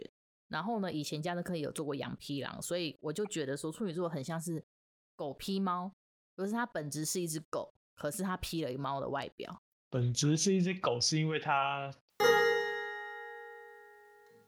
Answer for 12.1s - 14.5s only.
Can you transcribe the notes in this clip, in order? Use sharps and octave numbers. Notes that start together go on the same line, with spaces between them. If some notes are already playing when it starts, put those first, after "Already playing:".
G#4 A#4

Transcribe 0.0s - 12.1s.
嗯、然后呢，以前家的课也有做过羊皮狼，所以我就觉得说处女座很像是狗披猫，可是它本质是一只狗，可是它披了一猫的外表。本质是一只狗，是因为它